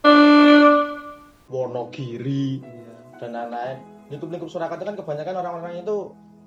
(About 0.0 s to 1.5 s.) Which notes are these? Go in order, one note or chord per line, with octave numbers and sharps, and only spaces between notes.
D4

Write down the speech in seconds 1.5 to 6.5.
Wonogiri Iya. dan lain-lain. Lingkup-lingkup Surakarta kan kebanyakan orang-orang itu